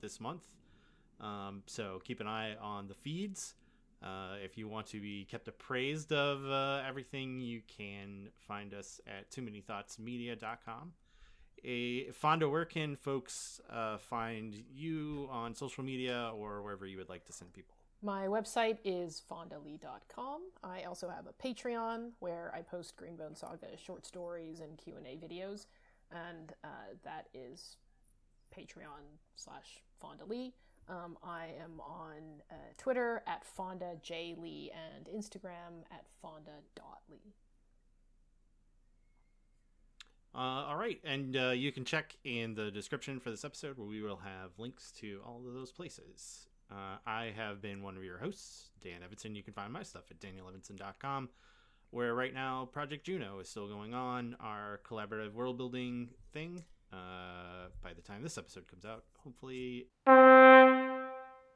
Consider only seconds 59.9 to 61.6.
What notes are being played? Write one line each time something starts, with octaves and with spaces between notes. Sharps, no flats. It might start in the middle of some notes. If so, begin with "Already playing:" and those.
C4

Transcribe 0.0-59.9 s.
this month. Um, so keep an eye on the feeds. Uh, if you want to be kept appraised of uh, everything, you can find us at too many thoughts media.com. A Fonda, where can folks uh, find you on social media or wherever you would like to send people? My website is fondalee.com. I also have a Patreon where I post Greenbone Saga short stories and Q&A videos, and uh, that is Patreon slash Fonda Lee. Um, I am on uh, Twitter at Fonda J Lee and Instagram at Fonda.lee. Uh, all right, and uh, you can check in the description for this episode where we will have links to all of those places. Uh, I have been one of your hosts, Dan Evanson. You can find my stuff at danielevanson.com, where right now Project Juno is still going on, our collaborative world building thing. Uh, by the time this episode comes out, hopefully